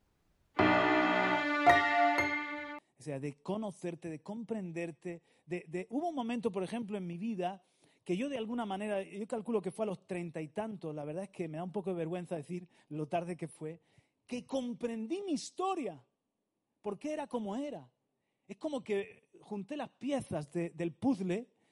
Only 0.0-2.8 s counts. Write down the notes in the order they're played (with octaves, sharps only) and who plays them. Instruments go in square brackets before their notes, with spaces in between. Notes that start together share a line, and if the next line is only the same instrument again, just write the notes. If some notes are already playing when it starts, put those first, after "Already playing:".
[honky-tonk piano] B1 [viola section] D4
[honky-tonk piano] F5 A#6
C7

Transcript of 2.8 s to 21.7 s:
o sea, de conocerte, de comprenderte. De, Hubo un momento, por ejemplo, en mi vida que yo de alguna manera, yo calculo que fue a los treinta y tantos, la verdad es que me da un poco de vergüenza decir lo tarde que fue, que comprendí mi historia, porque era como era. Es como que junté las piezas del puzzle